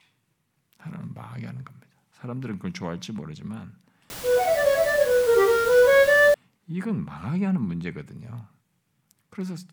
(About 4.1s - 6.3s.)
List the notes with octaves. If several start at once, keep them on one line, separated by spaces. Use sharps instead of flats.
B4
F#5
E5
D5
C#5
E5
D5
C#5
B4
A#4
G4
A#4
B4
C#5
D5